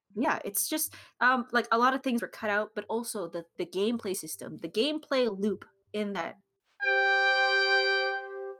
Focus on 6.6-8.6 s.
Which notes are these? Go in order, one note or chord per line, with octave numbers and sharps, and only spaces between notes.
G4 C5 G5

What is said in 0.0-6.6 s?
yeah it's just um like a lot of things were cut out but also the the gameplay system the gameplay loop in that